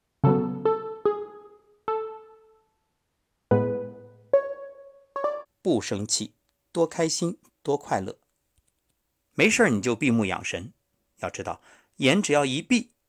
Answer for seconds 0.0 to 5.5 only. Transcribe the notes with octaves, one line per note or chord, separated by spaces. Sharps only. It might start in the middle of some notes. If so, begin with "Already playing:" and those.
C#3 F#3 B3 A4
A4
G#4
A4
A2 G#3 B3 B4
C#5
C#5
D5